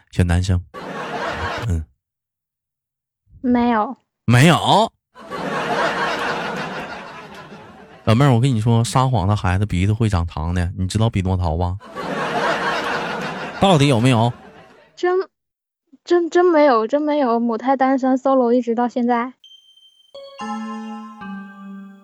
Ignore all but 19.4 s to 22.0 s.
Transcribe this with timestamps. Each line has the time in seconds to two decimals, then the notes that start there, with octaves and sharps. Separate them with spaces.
19.44 G7
20.15 C#5
20.38 A3 G#5 C6 F7
21.21 G3